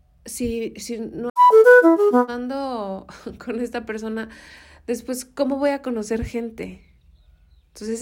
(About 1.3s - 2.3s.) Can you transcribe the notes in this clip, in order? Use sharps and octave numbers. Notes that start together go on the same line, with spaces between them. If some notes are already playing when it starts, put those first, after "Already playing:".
B5
A4
B4
E4
G#4
B3